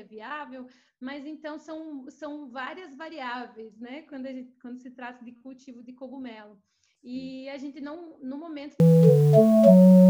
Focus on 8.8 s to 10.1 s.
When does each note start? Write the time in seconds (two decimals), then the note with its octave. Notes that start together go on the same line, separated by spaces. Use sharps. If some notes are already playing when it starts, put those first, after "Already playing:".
Already playing: E3
9.05 D3
9.35 A3
9.65 F#3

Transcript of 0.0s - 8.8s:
viável, mas então são, são várias variáveis, né, quando, a gente, quando se trata de cultivo de cogumelo. E a gente não, no momento,